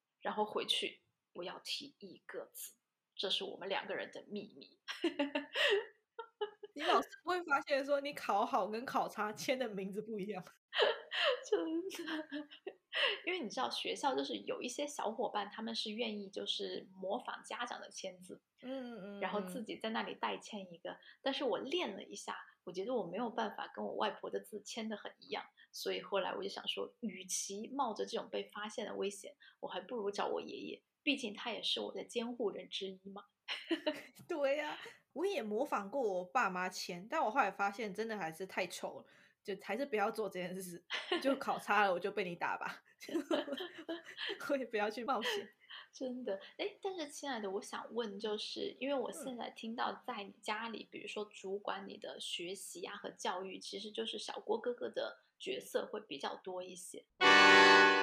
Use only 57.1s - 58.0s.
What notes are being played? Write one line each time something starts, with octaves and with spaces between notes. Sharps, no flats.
G2 D#3 G3 F#4 B4 A5